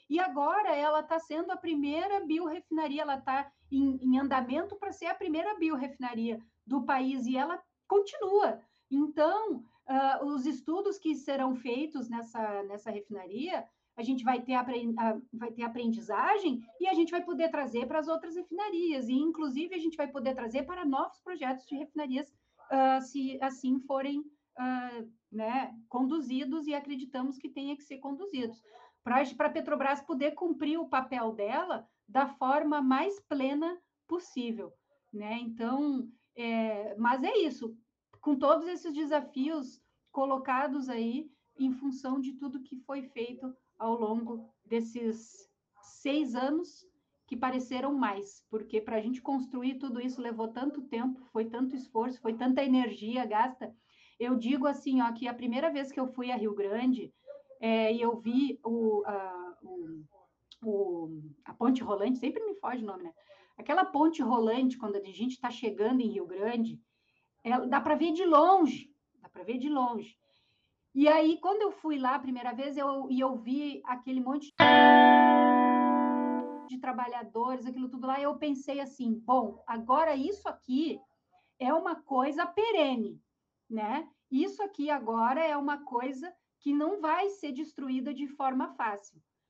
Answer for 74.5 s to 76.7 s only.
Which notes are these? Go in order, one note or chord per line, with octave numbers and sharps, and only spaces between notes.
B3 D4 E4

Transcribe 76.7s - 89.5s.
de trabalhadores, aquilo tudo lá, eu pensei assim, bom, agora isso aqui é uma coisa perene, né? Isso aqui agora é uma coisa que não vai ser destruída de forma fácil.